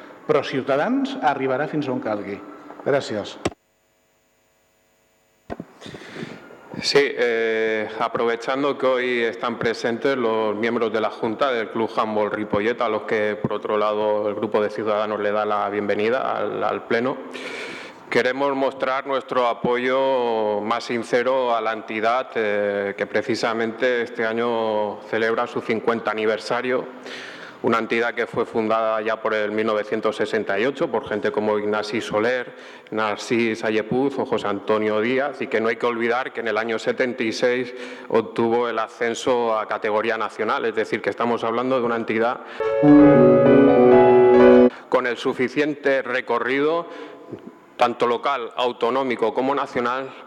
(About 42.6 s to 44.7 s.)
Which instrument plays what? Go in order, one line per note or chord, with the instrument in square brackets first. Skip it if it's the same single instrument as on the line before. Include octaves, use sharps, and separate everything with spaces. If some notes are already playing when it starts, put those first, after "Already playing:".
Already playing: [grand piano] A4 C#5
[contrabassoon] D3
[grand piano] C#5
G#4 B4
[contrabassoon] B2
[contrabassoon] C#3 [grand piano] B4 D5
[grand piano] D5 F#5
[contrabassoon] B2
[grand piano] E5 G#5
[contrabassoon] B2
[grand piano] C#5
B4 D5